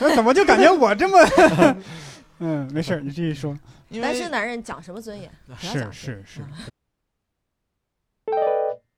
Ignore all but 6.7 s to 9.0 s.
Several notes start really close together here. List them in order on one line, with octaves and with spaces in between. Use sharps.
A4 G5 D#5 D5 B4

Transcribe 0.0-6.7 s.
那怎么就感觉我这么？嗯，没事儿，你继续说。因单身为男人讲什么尊严？是是是啊，